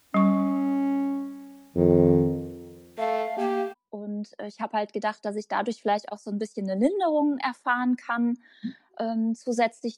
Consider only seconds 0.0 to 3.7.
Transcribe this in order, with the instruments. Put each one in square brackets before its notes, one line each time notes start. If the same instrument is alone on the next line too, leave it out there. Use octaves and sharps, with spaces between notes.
[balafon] G3 C#6 [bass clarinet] C#4
[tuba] F2 [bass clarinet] D#3
[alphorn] A3 [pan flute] F5
[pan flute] A#3 [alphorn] G4